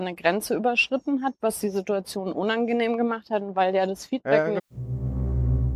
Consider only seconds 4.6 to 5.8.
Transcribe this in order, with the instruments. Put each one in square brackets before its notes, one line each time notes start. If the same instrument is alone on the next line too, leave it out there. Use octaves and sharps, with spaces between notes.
[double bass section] C2 B2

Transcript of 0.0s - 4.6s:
eine Grenze überschritten hat, was die Situation unangenehm gemacht hat. Und weil der das Feedback Ja, genau.